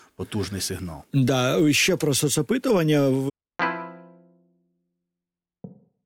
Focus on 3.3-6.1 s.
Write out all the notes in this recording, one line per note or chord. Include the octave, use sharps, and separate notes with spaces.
F3 C4 E4 B4